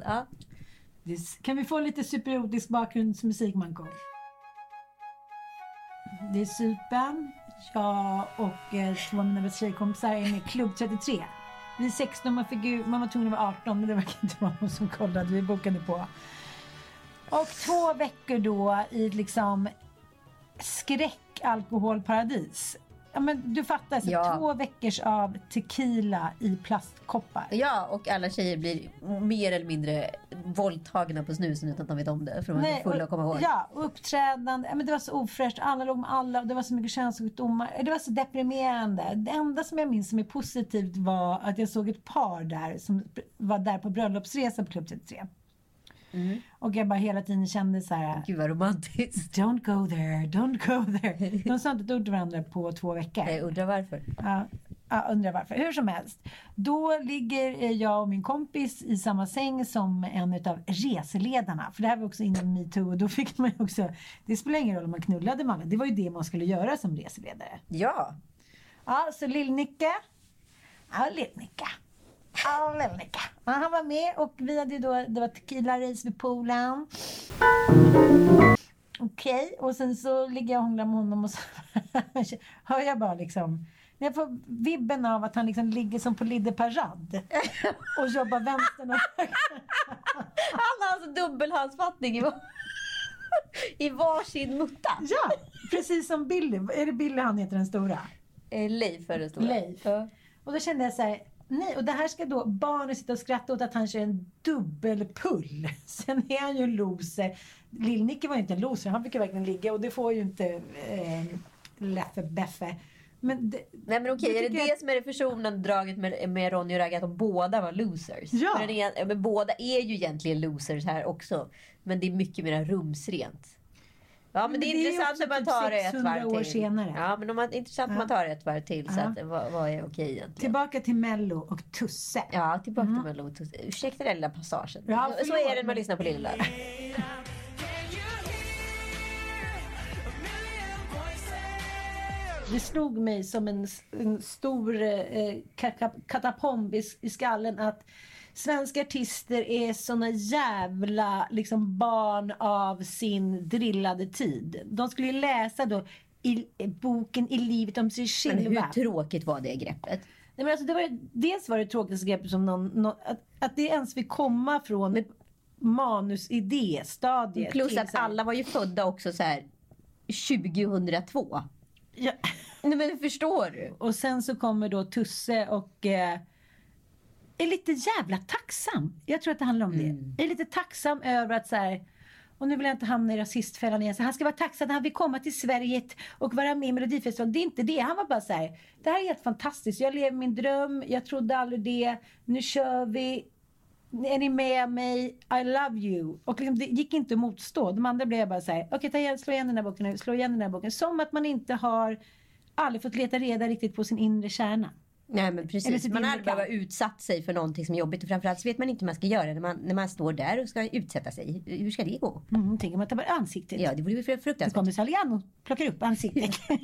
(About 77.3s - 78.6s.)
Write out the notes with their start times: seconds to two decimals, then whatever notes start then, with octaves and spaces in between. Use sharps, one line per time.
77.41 A#4 A5 B5 F#6 A6
77.68 F2 B2 D#3 F3
77.93 C#4 D#4 G4 A4 C5 A#5
78.08 F3 D4
78.26 E3 F#3 G3 F4
78.38 A1 A#4 C#6 B6